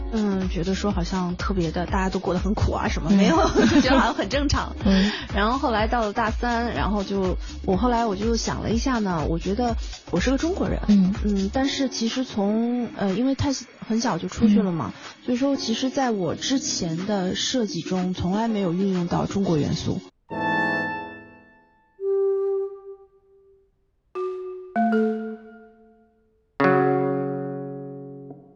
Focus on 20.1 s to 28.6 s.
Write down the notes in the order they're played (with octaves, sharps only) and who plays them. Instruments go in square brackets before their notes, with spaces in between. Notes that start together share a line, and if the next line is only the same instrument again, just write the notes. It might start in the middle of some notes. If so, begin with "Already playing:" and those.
[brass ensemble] E2 G#2 E3 A3 A5
[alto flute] G4
[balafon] F#4
A3
A4
[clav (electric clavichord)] C#3 F#3